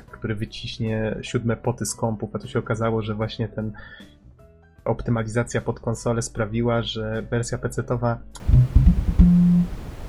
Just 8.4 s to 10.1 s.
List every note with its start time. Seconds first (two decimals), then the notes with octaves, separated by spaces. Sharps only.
8.48 C3
8.53 B2
8.76 C#3
8.86 F3
8.97 E3
9.08 E3
9.19 F3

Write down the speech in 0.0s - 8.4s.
który wyciśnie siódme poty z kompów, a to się okazało, że właśnie ten optymalizacja pod konsolę sprawiła, że wersja PC-towa